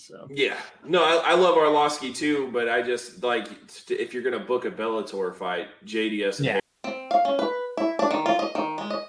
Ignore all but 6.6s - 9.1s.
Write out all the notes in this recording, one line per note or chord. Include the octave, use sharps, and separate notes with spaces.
C4
F5
C#4
B4
E4
D4
D#3
F4
D#5
D#3
G#3
D#5